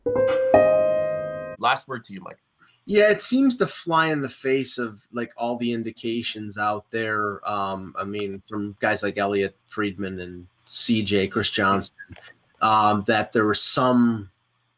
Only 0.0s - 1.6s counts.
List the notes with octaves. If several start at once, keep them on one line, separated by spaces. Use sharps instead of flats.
B4
C5
D#5